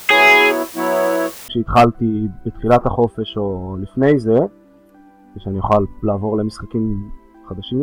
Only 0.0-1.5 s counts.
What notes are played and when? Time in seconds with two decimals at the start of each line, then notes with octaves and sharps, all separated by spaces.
0.10 F#3 B3 E4 G#4 C#5
0.75 F#3 B3 E4 C#5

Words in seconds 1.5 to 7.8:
שהתחלתי בתחילת החופש או לפני זה, שאני אוכל לעבור למשחקים חדשים